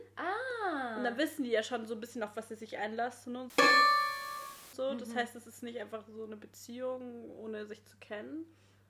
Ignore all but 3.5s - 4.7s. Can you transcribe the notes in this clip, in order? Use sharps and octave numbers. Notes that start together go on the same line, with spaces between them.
C#5 D5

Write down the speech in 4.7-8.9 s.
so. Mhm. Das heißt, es ist nicht einfach so eine Beziehung, ohne sich zu kennen.